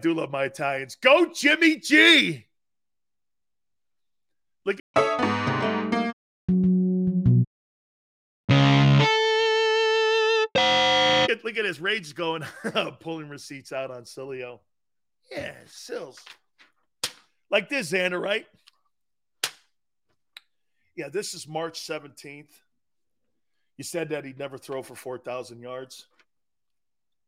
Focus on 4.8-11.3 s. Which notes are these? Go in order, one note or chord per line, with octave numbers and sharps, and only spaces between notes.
D4 A4 C#5 E5 D#6
G#2 B3
D2 C3
G3 A3 D#4
A#3
F#3
F#3
F3
B2
C#2 C#3
A4
C5 F#5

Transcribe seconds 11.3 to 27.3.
at look at his rage going, pulling receipts out on Sileo. Yeah, Sills. Like this, Xander, right? Yeah, this is March 17th. You said that he'd never throw for 4,000 yards.